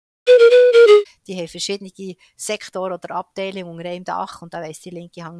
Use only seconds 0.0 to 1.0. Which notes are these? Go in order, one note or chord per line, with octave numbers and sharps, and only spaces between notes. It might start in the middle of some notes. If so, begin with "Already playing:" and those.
B4
A#4
B4
A#4
G#4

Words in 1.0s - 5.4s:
die haben verschiedene Sektoren oder Abteilungen unter einem Dach und da weiss die linke Hand